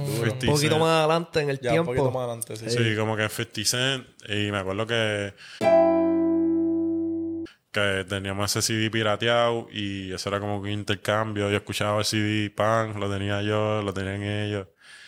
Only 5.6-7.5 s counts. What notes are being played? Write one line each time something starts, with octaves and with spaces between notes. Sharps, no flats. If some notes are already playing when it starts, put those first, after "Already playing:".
F#2 E4 E5 G5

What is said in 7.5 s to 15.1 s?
que teníamos ese CD pirateado y eso era como un intercambio. Yo escuchaba el CD pan, lo tenía yo, lo tenían ellos.